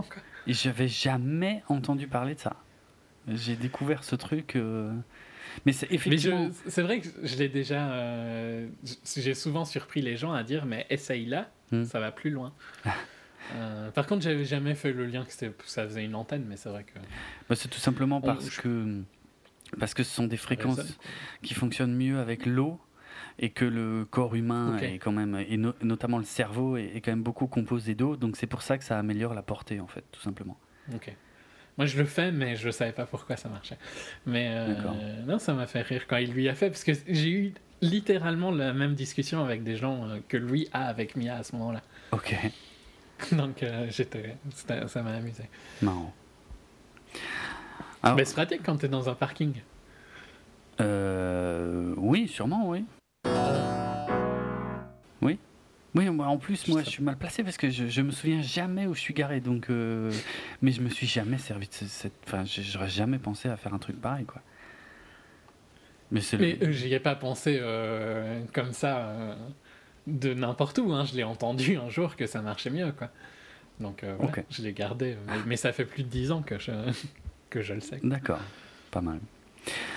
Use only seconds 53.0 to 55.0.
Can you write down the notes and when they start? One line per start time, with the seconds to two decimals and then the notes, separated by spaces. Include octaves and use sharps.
53.25 B1 A2 E3 F#3 B3
53.35 D3
53.45 C#3
53.54 D3
54.07 B1 B2 G#3 B3 F#4